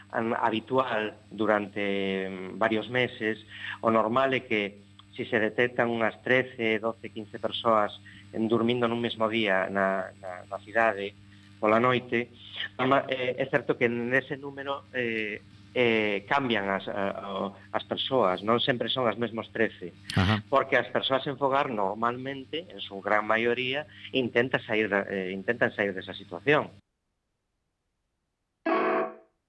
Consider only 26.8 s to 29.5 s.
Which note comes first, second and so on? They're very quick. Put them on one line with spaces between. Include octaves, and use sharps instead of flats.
E4 G#4 F#4 A3 E3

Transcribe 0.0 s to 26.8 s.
habitual durante mm, varios meses, o normal é que se se detectan unhas 13, 12, 15 persoas durmindo nun mesmo día na, na, na cidade pola noite, é, eh, é certo que nese número eh, eh, cambian as, a, as persoas, non sempre son as mesmos 13, Ajá. porque as persoas en fogar normalmente, en súa gran maioría, intenta sair, eh, intentan sair desa situación.